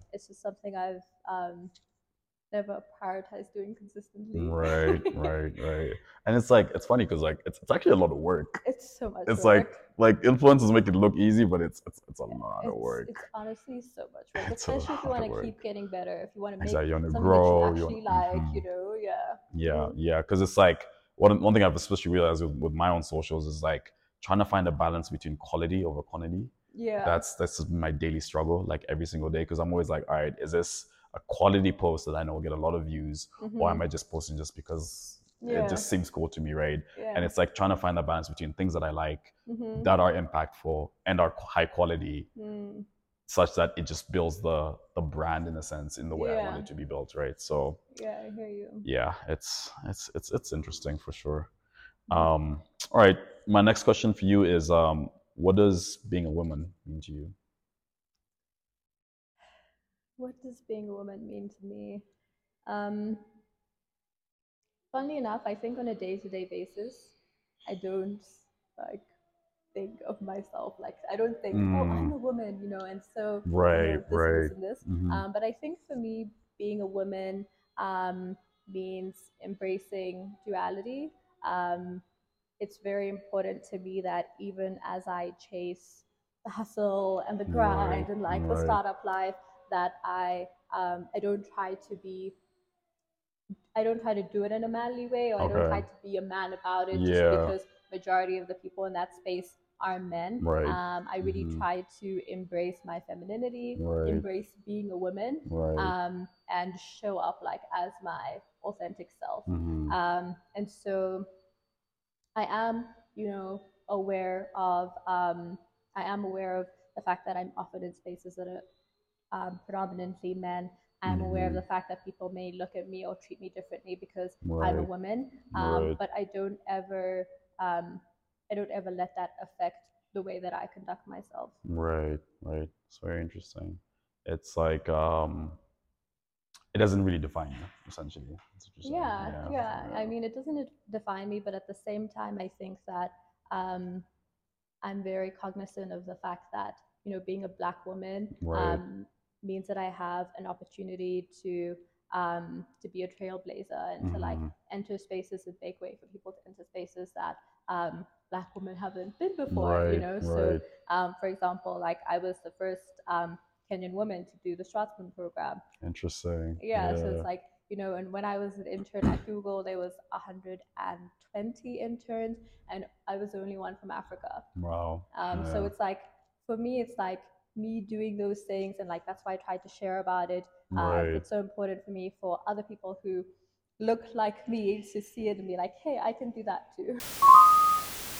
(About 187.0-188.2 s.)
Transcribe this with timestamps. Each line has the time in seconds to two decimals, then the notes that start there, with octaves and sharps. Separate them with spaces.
187.22 C#6
187.28 C6
187.34 D#6